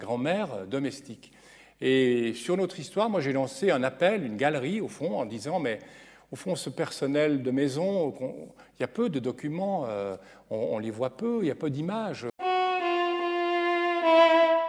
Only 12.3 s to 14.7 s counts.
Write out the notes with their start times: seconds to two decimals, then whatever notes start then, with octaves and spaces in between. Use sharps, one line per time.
12.41 F#4
12.81 F4
13.22 F4
14.03 E4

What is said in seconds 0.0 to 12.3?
grand-mère domestique. Et sur notre histoire, moi j'ai lancé un appel, une galerie au fond, en disant mais au fond ce personnel de maison, il y a peu de documents, euh, on, les voit peu, il y a peu d'images,